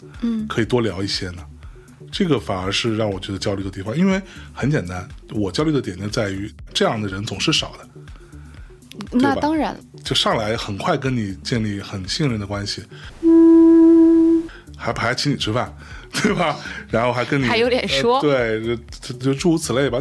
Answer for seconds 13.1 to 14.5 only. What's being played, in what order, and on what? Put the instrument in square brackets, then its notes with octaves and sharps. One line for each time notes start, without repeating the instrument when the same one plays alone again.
[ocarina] E4